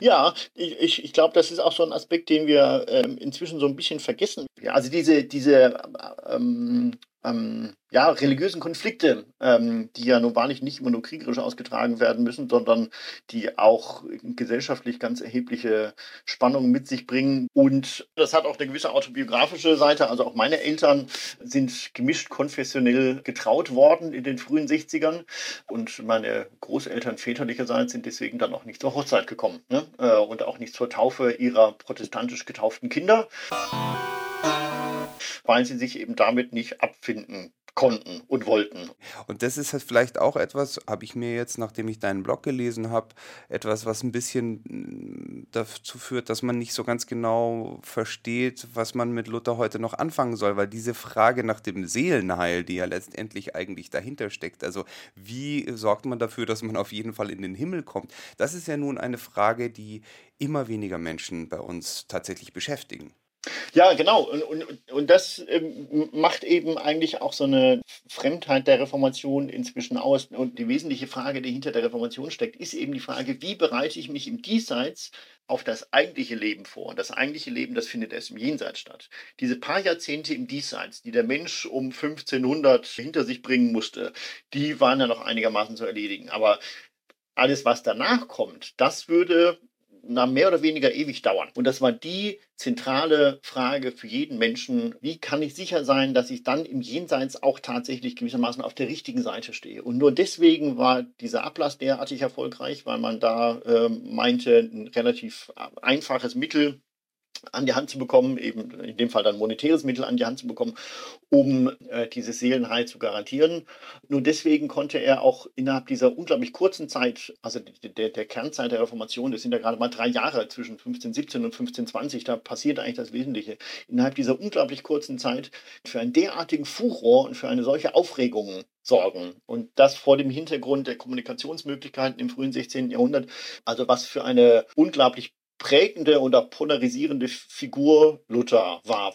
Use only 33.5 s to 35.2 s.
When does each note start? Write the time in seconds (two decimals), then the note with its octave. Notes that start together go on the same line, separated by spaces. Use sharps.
33.51 B3 D4 D#5 F5
33.72 C3 E3 A3
33.94 F#4 G4
34.43 D3 D#4
34.71 B3